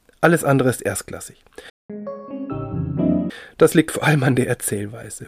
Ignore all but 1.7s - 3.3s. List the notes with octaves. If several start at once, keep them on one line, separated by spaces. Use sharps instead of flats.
G#3
C#5
C4 C#4
A1 C#3 D#4 G4 E6
F2 C#3 E3
F#3 A#3 C4 D4 E4 D#5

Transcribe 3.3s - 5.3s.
Das liegt vor allem an der Erzählweise.